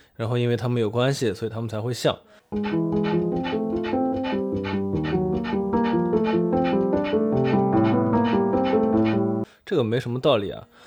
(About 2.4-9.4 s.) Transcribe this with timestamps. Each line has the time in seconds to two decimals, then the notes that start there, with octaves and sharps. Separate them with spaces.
2.52 G#3
2.71 E3
2.92 G#3
3.12 F3
3.32 C4
3.52 A3
3.72 F4
3.93 C4
4.13 C4
4.32 G3
4.52 G2
4.73 G3
4.93 D#2
5.12 F#3
5.32 A#3
5.53 G3
5.73 A#3
5.93 F3
6.13 A3
6.33 F3
6.53 C4
6.72 G3
6.93 D4
7.13 A3
7.32 C3
7.53 G3
7.73 A2
7.93 B3
8.13 A#3
8.33 G3
8.53 C4
8.73 A3
8.93 A2
9.13 G3